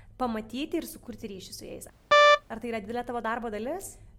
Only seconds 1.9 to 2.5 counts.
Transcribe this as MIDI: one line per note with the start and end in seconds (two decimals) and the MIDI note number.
2.11 2.34 74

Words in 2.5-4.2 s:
Ar tai yra didelė tavo darbo dalis?